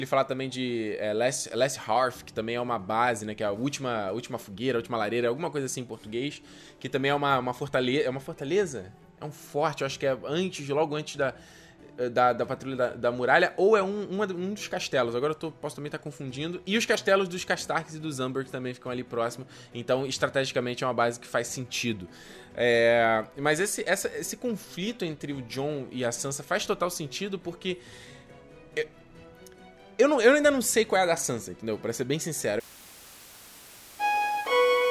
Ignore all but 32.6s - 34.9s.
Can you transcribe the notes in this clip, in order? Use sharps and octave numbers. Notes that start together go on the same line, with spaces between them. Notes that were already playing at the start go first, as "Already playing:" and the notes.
G#5
B4 C#6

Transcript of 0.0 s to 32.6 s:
Ele fala também de é, Less, Less Hearth, que também é uma base, né? Que é a última, última fogueira, a última lareira, alguma coisa assim em português. Que também é uma, uma fortaleza. É uma fortaleza? É um forte, eu acho que é antes, logo antes da, da, da Patrulha da, da, Muralha, ou é um, uma, um dos castelos. Agora eu tô, posso também estar tá confundindo. E os castelos dos Castarks e dos Amber também ficam ali próximo. Então, estrategicamente, é uma base que faz sentido. É, mas esse, essa, esse conflito entre o John e a Sansa faz total sentido porque. Eu, eu, não, eu ainda não sei qual é a da Sansa, entendeu? Pra ser bem sincero.